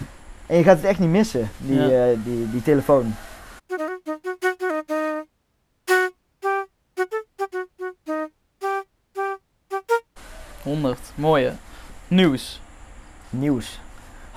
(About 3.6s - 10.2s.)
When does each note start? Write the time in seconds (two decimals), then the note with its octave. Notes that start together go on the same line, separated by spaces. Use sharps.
3.70 F#4
3.78 D#4
3.88 F#4
4.06 D#4
4.24 F#4
4.42 F#4
4.60 F#4
4.70 D#4
4.89 D#4
5.88 F#4
6.43 G4
6.97 F#4
7.11 A4
7.39 G4
7.53 F#4
7.79 F#4
8.07 D#4
8.62 G4
9.16 G4
9.71 G4
9.89 A#4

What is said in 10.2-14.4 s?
100. Mooie. Nieuws. Nieuws.